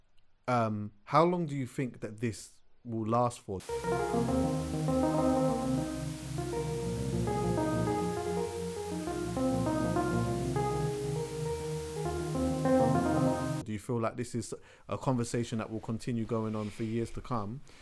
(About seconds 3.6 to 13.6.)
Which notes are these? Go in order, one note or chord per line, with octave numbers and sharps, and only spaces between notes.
C2 A#4
C3 F3 A#4
F4
C2 G#4
C3 F3 A#3
D#2 C4
D#3
D#2
D#3
D#2 C4
D#3 D#4
D#4
D#2 C4
D#3 C4
C2 A#3
C3 D#3 C4
C2 D#4
C3 D#3
C2
C3 D#3
C2 F4
C3 D#3 A#4
C2
A#2 F3
C2
A#2 F3
C2 G#4
A#2 F3
C2 D#4
A#2 F3
F2 G#4
F3
F2 F4
G#4
F3 A#4
F2
F3
F2 G#4
F3 D#4
C2 F4
A#2 F3
C2 C4
A#2 F3
C2 D#4
A#2 F3
C2 F4
A#2 F3
C2
C3 D#3
C2 G#4
C3 D#3
C2
C3 D#3
C2 A#4
C3 D#3
D#2 A#4
D#3
D#2
D#3
G#4
D#2 F4
D#3
D#2 C4
D#3
F2 C4
C3 D#3 A#3
F2 F4
C3 D#3 D#4
C4
F2 D#4
C3 D#3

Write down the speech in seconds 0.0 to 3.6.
Um, how long do you think that this will last for?